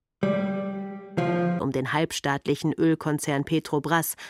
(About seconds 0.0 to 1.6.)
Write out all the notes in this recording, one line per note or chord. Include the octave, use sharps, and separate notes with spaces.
G3
F3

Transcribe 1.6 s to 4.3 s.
um den halbstaatlichen Ölkonzern Petrobras